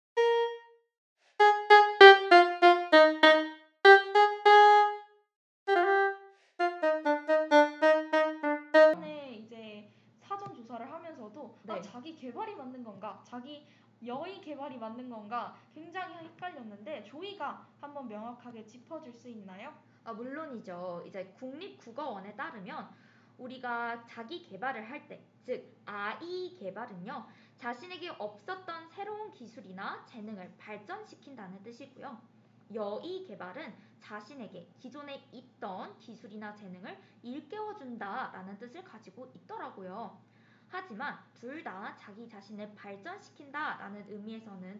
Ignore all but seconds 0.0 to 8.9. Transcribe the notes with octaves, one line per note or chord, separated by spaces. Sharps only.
A#4
G#4
G#4
G4
F4
F4
D#4
D#4
G4
G#4
G#4
G4
F4
G4
F4
D#4
D4
D#4
D4
D#4
D#4
D4
D#4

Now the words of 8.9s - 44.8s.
이번에 이제 사전 조사를 하면서도 네. 아, 자기 개발이 맞는 건가? 자기 여의 개발이 맞는 건가? 굉장히 헷갈렸는데 조이가 한번 명확하게 짚어줄 수 있나요? 아, 물론이죠. 이제 국립국어원에 따르면 우리가 자기 개발을 할 때, 즉 아이 개발은요. 자신에게 없었던 새로운 기술이나 재능을 발전시킨다는 뜻이고요. 여의 개발은 자신에게 기존에 있던 기술이나 재능을 일깨워준다라는 뜻을 가지고 있더라고요. 하지만 둘다 자기 자신을 발전시킨다라는 의미에서는